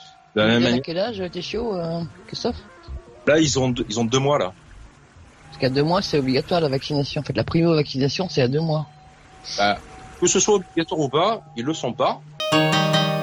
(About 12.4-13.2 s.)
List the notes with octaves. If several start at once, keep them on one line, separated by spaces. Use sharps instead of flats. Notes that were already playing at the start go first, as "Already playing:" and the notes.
Already playing: D#5
D#3 C#5
G3 D#5
G3 D#5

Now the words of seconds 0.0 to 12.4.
De la même quel âge t'es chiot, euh, Christophe? Là ils ont ils ont deux mois là. Parce qu'à deux mois c'est obligatoire la vaccination. En fait la primo-vaccination c'est à deux mois. Bah, que ce soit obligatoire ou pas, ils le sont pas